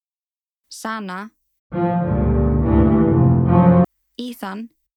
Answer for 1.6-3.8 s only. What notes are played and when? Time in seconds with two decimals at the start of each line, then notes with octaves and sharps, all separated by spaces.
1.73 F3
2.03 C#2 G2 A#2 D3
2.61 D2 G2 E3
3.03 F1 F2
3.45 F#2 F3 F#3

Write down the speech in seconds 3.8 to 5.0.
Ethan,